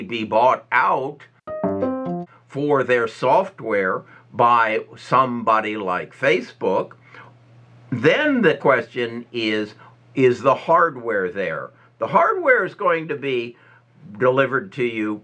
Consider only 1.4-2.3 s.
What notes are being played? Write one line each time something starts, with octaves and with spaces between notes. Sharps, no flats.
D#5
G2
C4
F3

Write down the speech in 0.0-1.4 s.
be bought out